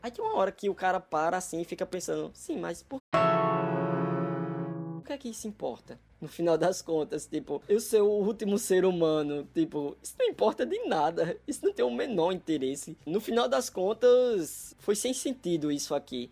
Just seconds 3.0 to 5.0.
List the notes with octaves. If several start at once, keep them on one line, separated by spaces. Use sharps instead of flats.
C#3 E3 F3 F#4 A4 C#5 E5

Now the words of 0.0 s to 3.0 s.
Aí tem uma hora que o cara para assim e fica pensando, sim, mas por